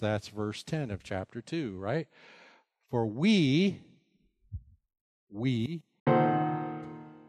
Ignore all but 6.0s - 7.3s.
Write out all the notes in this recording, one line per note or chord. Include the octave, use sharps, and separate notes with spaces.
A#2 D#3 A4 C5 F#5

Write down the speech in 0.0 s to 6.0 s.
That's verse 10 of chapter 2, right? For we, we